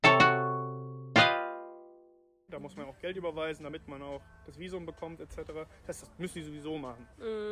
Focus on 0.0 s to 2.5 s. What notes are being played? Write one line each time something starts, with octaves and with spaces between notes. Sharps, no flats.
C3 A4 C#5
F#4
F4 G4 B4 D#5 F5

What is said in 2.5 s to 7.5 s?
Da muss man auch Geld überweisen, damit man auch das Visum bekommt etc. Das, das müssen die sowieso machen.